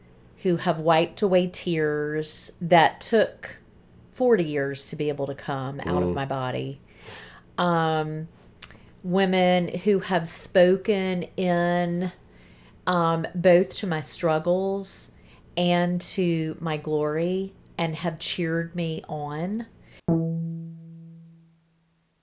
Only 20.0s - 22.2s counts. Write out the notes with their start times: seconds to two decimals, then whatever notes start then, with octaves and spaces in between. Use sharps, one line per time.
20.08 E3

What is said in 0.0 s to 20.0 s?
who have wiped away tears that took 40 years to be able to come out mm. of my body um women who have spoken in um, both to my struggles and to my glory and have cheered me on